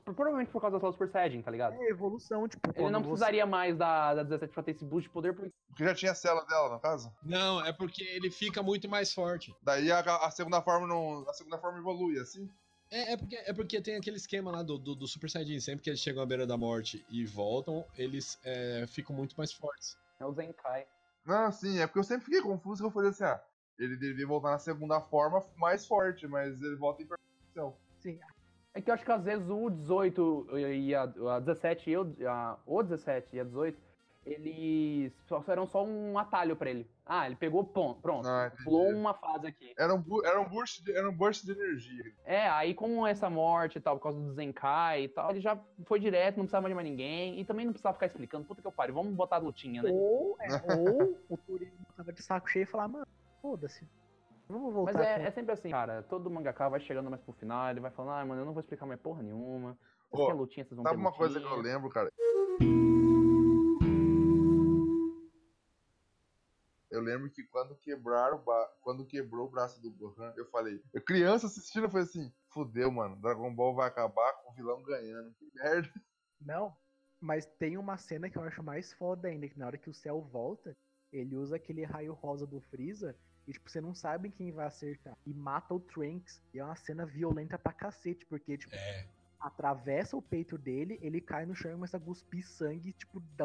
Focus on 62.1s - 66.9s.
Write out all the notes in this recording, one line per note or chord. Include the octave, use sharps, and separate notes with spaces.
A#4
G4
F#4
E2 B2 A#3 C#4 E4
D4
E2 D3 G3 E4